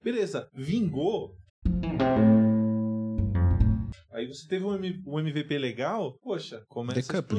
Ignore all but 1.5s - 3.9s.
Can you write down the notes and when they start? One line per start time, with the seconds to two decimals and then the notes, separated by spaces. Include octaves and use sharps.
1.65 F3
1.83 E3
1.95 A#2
1.99 C3
2.16 A2
3.18 G2
3.35 F2
3.51 A#2
3.60 A2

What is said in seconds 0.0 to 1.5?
Beleza, vingou.